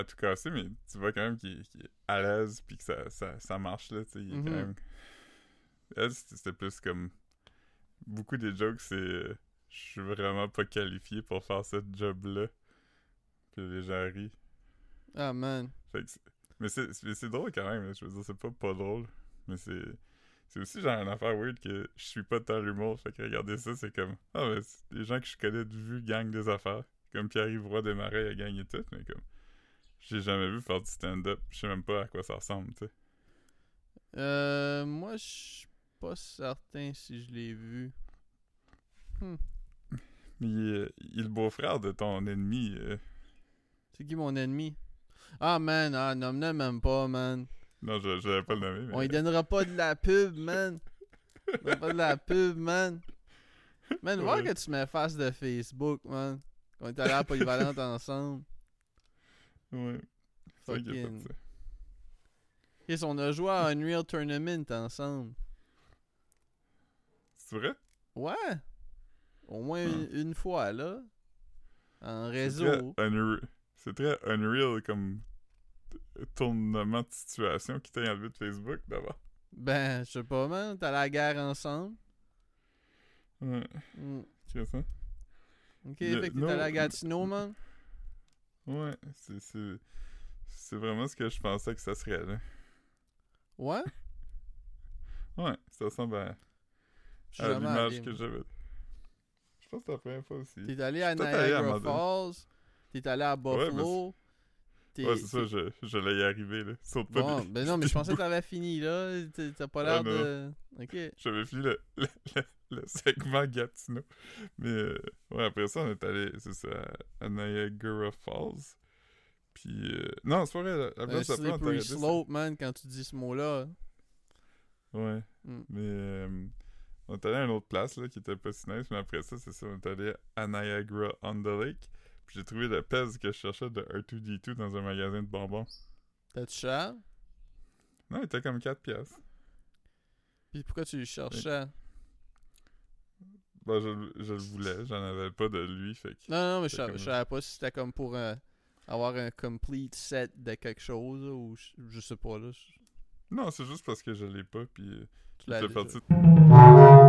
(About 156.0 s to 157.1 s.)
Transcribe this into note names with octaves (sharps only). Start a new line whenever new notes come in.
F3
E3
D#3
B2 D3
C#3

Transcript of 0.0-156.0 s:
à tout casser, mais tu vois quand même qu'il est, à l'aise puis que ça, ça, ça marche, là. Tu sais, il est Mhm. quand même. Elle, c'était plus comme. Beaucoup des jokes, c'est. euh, Je suis vraiment pas qualifié pour faire ce job-là. Puis les gens rient. Ah, man. Fait que mais c'est drôle quand même, là. je veux dire, c'est pas pas drôle, mais c'est c'est aussi genre une affaire weird que je suis pas tant l'humour, fait que regarder ça, c'est comme, ah mais des gens que je connais de vue gagnent des affaires, comme Pierre-Yves Roy Desmarais a gagné tout, mais comme, j'ai jamais vu faire du stand-up, je sais même pas à quoi ça ressemble, tu sais. Euh, moi, je suis pas certain si je l'ai vu. Mais il est, il est le beau-frère de ton ennemi, euh, C'est qui mon ennemi? Ah, man. Ah, nomme-le même pas, man. non, je, je l'avais pas le nommer, mais... On lui donnera pas de la pub, man. On donnera pas de la pub, man. Man, voir que tu m'effaces de Facebook, man. Qu'on est allé à la polyvalente ensemble. Ouais, c'est vrai qu'il a fait Fucking. ça. Chris, on a joué à Unreal Tournament ensemble. C'est vrai? Ouais. Au moins Hmm. une, une fois, là. En réseau. C'est très unreal comme tournement de situation qui t'a enlevé de Facebook d'abord. Ben, je sais pas, man. T'as la guerre ensemble. Ouais, Hmm. c'est ça? Ok, Le- fait que t'es allé à Gatineau, man? Ouais, c'est, c'est, c'est vraiment ce que je pensais que ça serait, là. Ouais? Ouais, ça ressemble à, l'image que j'avais. Je pense que c'est la première fois aussi. T'es allé à allé Niagara. Falls? T'es allé à Buffalo? Ouais, c'est ça, je, je l'ai y arriver, là. Saute pas Bon, des- ben non, mais je pensais que t'avais fini, là. T'as- pas l'air Ah, de... Ok. J'avais fini le, le, le- le segment Gatineau. Mais euh, ouais, après ça, on est allé, c'est ça, à Niagara Falls. Puis, euh, non, c'est pas vrai, la, place après, on arrêté, c'est- slope, man, quand tu dis ce mot-là. Ouais. Mm. Mais euh, on est allé à une autre place là, qui était pas si nice, mais après ça, c'est ça, on est allé à Niagara on the Lake. J'ai trouvé le pèse que je cherchais de R2D2 dans un magasin de bonbons. T'as-tu cher? Non, il était comme 4 piastres. Puis pourquoi tu le cherchais? Bah, je, je le voulais, j'en avais pas de lui, fait que. Non, non, mais je C'est savais- comme- je savais pas si c'était comme pour... euh, avoir un complete set de quelque chose, là, ou je, je sais pas, là. je- Non, c'est juste parce que je l'ai pas, puis euh, fait déjà partie